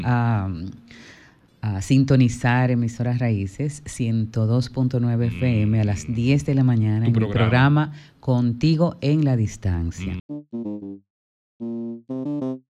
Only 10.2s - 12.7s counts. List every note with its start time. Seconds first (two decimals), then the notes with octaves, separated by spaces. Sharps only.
10.29 D3
10.53 A#2
10.65 G#2
10.82 G2
11.61 A#2
12.10 C3
12.25 D3
12.41 C3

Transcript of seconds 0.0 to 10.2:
a, a sintonizar emisoras raíces 102.9 FM a las 10 de la mañana en el programa. programa Contigo en la Distancia.